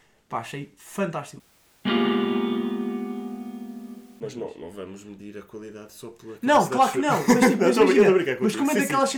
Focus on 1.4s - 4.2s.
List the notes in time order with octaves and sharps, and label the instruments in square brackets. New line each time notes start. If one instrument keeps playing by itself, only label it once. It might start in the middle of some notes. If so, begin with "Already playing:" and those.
[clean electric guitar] G#3 A#3 B3 C#4 F4 G4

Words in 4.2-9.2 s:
Mas não, não vamos medir a qualidade só pela. Não, claro que não. Mas, tipo, mas, a imagina, mas como é Sim, daquelas sim.